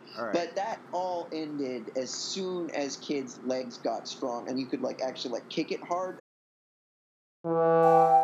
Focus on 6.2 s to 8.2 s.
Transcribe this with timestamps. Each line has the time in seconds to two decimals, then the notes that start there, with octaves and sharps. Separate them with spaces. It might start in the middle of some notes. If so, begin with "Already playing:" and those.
7.45 E3
7.83 G5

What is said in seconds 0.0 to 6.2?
Right. But that all ended as soon as kids' legs got strong and you could like actually like kick it hard.